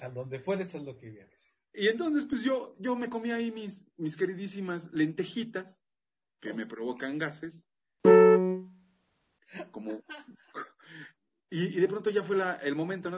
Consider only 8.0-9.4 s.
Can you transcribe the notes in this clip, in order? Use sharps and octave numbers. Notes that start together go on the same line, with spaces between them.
F#3 A4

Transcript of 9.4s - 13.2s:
como, y, y de pronto ya fue la, el momento, ¿no?